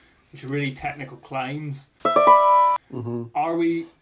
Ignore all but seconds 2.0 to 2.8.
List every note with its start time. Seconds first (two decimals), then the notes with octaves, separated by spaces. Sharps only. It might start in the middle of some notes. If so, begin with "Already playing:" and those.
2.05 E5
2.16 D5
2.27 B5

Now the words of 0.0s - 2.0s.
which are really technical climbs.